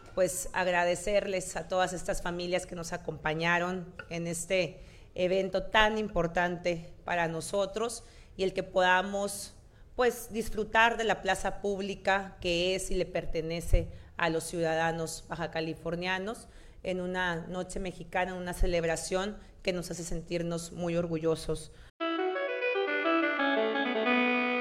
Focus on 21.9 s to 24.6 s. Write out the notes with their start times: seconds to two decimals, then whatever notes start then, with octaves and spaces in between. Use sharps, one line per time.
22.01 E4
22.18 F#4
22.35 C#5
22.48 B4
22.61 B4
22.74 G4
22.87 D4
23.05 E4
23.22 D4
23.39 C#4
23.57 A3
23.75 C#4
23.85 B3
23.95 A3
24.06 B3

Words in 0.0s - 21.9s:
pues agradecerles a todas estas familias que nos acompañaron en este evento tan importante para nosotros y el que podamos pues disfrutar de la plaza pública que es y le pertenece a los ciudadanos baja californianos en una noche mexicana, una celebración que nos hace sentirnos muy orgullosos